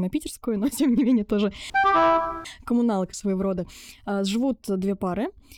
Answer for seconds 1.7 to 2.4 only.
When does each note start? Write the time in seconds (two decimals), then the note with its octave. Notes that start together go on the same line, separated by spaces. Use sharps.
1.75 G5
1.84 G4
1.94 E4